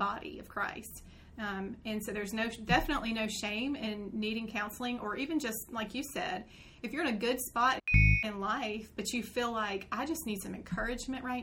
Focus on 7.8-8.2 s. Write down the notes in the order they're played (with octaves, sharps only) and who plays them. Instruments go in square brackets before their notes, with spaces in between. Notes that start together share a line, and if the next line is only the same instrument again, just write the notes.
[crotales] D#7
[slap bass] G#1 [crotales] C#7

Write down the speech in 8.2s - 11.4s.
in life, but you feel like I just need some encouragement right